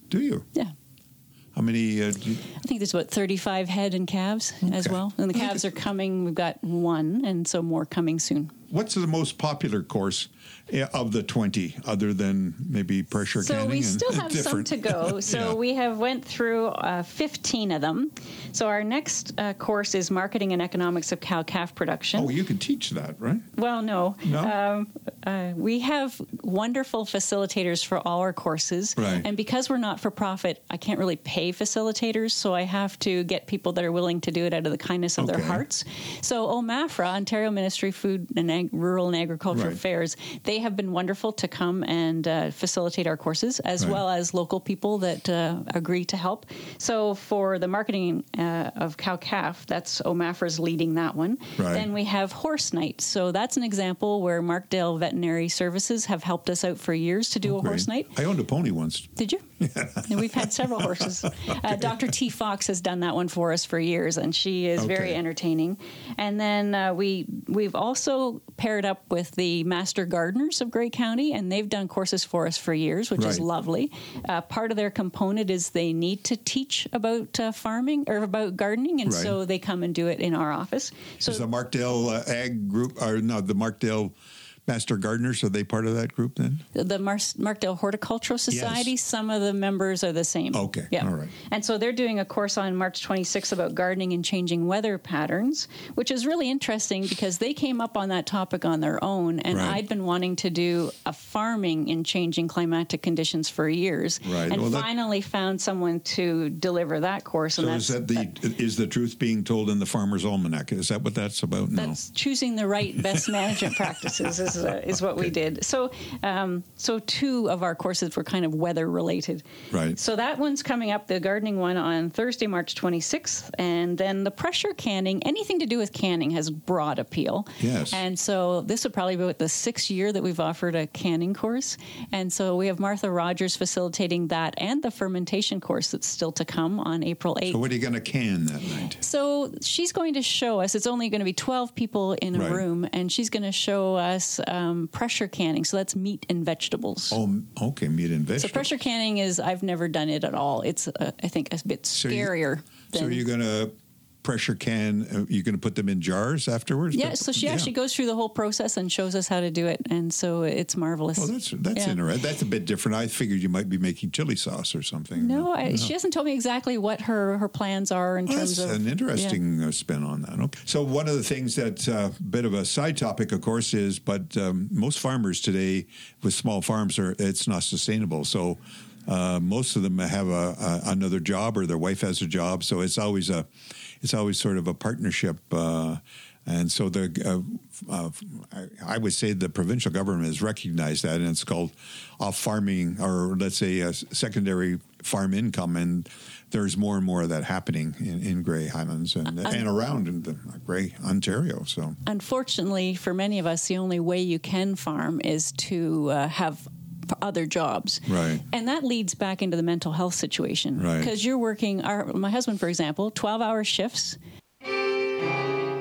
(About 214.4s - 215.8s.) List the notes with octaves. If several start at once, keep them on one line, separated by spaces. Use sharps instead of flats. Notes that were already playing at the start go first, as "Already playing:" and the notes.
C4 G4 A4
C#3 E3 G4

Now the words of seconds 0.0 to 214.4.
do you? Yeah. How many? Uh, do you- I think there's about 35 head and calves as well. And the calves are coming. We've got one, and so more coming soon. What's the most popular course uh, of the twenty, other than maybe pressure So canning? So we still have some to go. So Yeah. we have went through uh, 15 of them. So our next uh, course is marketing and economics of cow calf production. Oh, you can teach that, right? Well, no. No? Um, uh, we have wonderful facilitators for all our courses. Right. And because we're not for profit, I can't really pay facilitators. So I have to get people that are willing to do it out of the kindness of their hearts. So OMAFRA, Ontario Ministry of Food and Ag- Rural and Agricultural Right. Affairs, they have been wonderful to come and uh, facilitate our courses, as Right. well as local people that uh, agree to help. So for the marketing uh, of cow calf, that's OMAFRA's leading that one. Right. Then we have horse night. So that's an example where Markdale Veterinary Services have helped us out for years to do a Great. horse night. I owned a pony once. Did you? And we've had several horses. Uh, Dr. T. Fox has done that one for us for years, and she is very entertaining. And then uh, we we've also paired up with the Master Gardeners of Grey County, and they've done courses for us for years, which is lovely. Uh, part of their component is they need to teach about uh, farming or about gardening, and Right. so they come and do it in our office. So Is the Markdale uh, Ag Group, or no, the Markdale Master Gardeners, are they part of that group then? the Mar- Markdale Horticultural Society, Yes. some of the members are the same. Okay, Yeah. all right. And so they're doing a course on March 26th about gardening and changing weather patterns, which is really interesting because they came up on that topic on their own. And Right. I'd been wanting to do a farming in changing climatic conditions for years. Right. And Well, that- finally found someone to deliver that course. So and is that's, that the is the truth being told in the Farmer's Almanac? Is that what that's about? No. That's choosing the right best management practices is, uh, is what we did. So, um, so two of our courses were kind of weather related. Right. So that one's coming up, the gardening one on Thursday, March 26th, and then the pressure canning. Anything to do with canning has broad appeal. Yes. And so this would probably be the sixth year that we've offered a canning course, and so we have Martha Rogers facilitating that and the fermentation course that's still to come on April 8th. So what are you going to can that night? So she's going to show us. It's only going to be twelve people in a Right. room, and she's going to show us um, pressure canning. So that's meat and vegetables. Oh, okay, meat and vegetables. so pressure canning is I've never done it at all. It's uh, I think a bit So you- scarier. So you're going to pressure can? Uh, you're going to put them in jars afterwards? yeah. But- So she yeah. actually goes through the whole process and shows us how to do it, and so it's marvelous. Well, that's that's Yeah. interesting. That's a bit different. I figured you might be making chili sauce or something. No, I, she hasn't told me exactly what her, her plans are in Well, terms that's of an interesting uh, spin on that. Okay. So one of the things that uh, bit of a side topic, of course, is but um, most farmers today with small farms are it's not sustainable. So uh, most of them have a, a another job or their wife has a job. So it's always a it's always sort of a partnership. Uh, and so the uh, uh, I- I would say the provincial government has recognized that, and it's called off farming, or let's say a secondary farm income, and there's more and more of that happening in, in Grey Highlands and and around in the Grey Ontario. So unfortunately for many of us the only way you can farm is to uh, have other jobs Right. and that leads back into the mental health situation Right. because you're working our, my husband for example 12 hour shifts